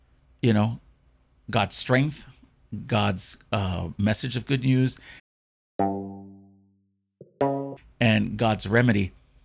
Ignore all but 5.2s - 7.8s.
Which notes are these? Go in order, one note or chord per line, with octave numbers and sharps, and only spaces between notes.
G2
C#3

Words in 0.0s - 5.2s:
you know, God's strength, God's uh, message of good news,